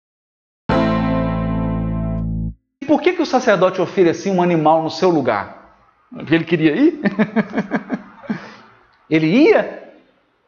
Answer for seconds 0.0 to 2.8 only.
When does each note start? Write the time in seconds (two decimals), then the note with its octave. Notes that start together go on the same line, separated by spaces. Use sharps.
0.69 A1 A3 C4 E4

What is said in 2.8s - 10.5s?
por que, que o sacerdote oferecia um animal no seu lugar? Porque ele queria ir? ele ia?